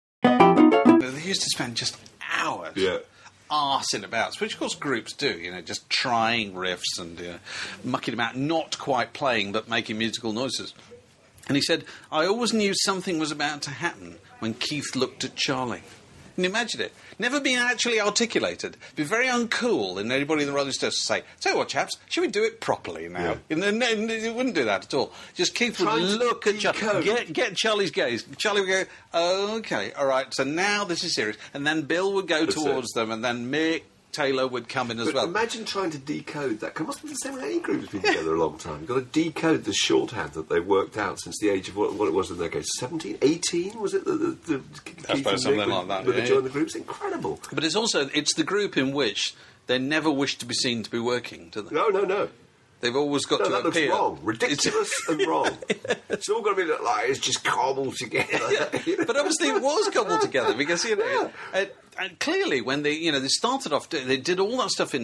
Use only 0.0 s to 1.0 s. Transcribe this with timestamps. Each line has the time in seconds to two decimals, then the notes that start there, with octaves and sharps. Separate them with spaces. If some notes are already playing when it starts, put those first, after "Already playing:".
0.25 B3 D#5
0.40 F2 E4 F4 G4 G5 B5
0.56 B3 C#4 D#4 F4
0.72 A4 C#5 F5
0.85 B3 D4 E4